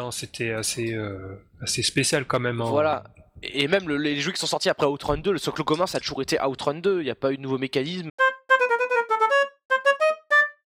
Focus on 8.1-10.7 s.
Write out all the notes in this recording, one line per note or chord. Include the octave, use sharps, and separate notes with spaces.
C5
C5
B4
A#4
B4
B4
A#4
A4
A4
C#5
C5
C#5
D#5
D5